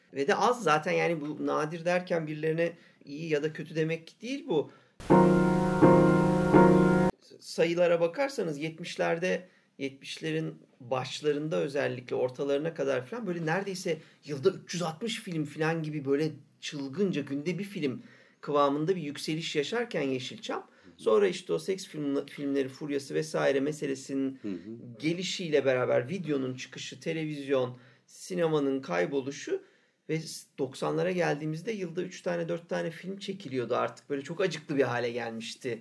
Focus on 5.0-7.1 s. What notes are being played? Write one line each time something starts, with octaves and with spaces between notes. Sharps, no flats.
D#3 F#3 C4 F4 A#4
D#3 F#3 C4 F4 A#4
D#3 F#3 C4 F4 A#4